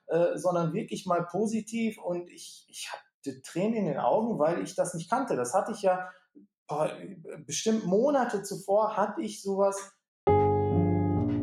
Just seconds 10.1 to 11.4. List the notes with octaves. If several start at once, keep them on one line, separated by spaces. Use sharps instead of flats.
G1 G#4
G2 F3
A#1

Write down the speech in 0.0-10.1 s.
äh, sondern wirklich mal positiv und ich, ich hatte Tränen in den Augen, weil ich das nicht kannte. Das hatte ich ja bestimmt Monate zuvor hatte ich sowas